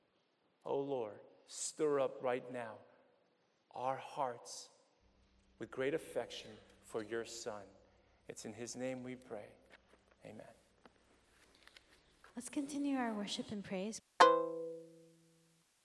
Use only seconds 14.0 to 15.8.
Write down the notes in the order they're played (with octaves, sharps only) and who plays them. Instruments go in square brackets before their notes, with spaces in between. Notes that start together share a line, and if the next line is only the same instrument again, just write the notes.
[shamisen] E3 B4 C5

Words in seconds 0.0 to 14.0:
Oh Lord, stir up right now our hearts with great affection for your Son. It's in his name we pray. Amen. Let's continue our worship and praise.